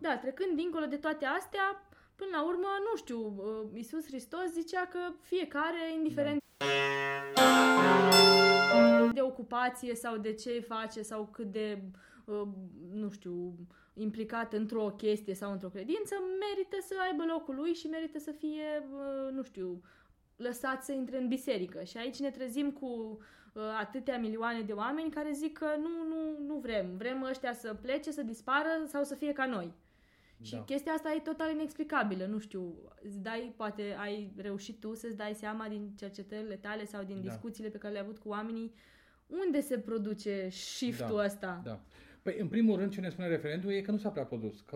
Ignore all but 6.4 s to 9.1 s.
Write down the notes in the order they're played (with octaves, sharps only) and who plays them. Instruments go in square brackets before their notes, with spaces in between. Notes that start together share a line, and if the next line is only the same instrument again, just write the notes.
[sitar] C#3
[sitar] A#2 [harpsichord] C4 [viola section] A4 F5
[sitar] C#3 [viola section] F#3 G4 [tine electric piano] C6
[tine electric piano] G4 [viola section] F5 [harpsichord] A5
[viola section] A#3 [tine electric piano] D5